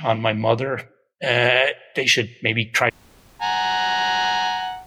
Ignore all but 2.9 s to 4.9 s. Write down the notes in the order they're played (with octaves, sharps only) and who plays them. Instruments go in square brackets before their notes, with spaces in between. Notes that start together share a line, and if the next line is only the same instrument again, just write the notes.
[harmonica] F#5 G#5 A#5